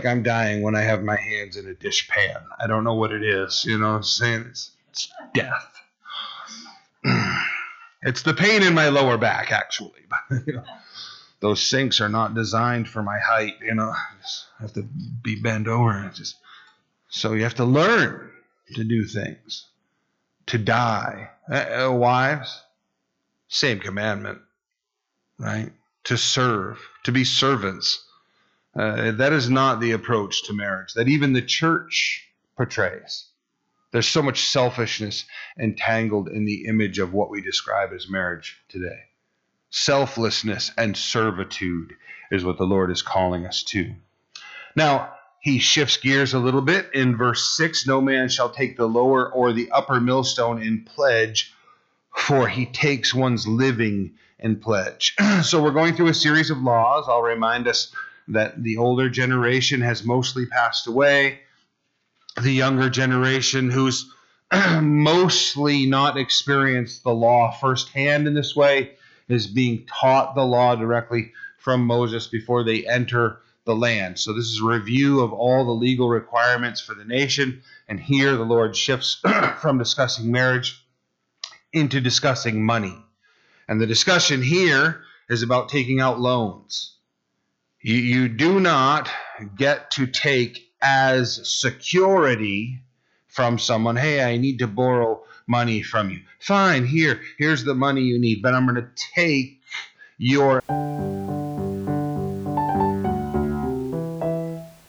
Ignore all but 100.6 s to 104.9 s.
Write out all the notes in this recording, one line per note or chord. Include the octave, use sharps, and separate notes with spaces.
D3 G5
G2
D3
G2
D3
G2
D3
A5
G5
G2
A5
D2 F#5
D2
C3
E3
E3 E5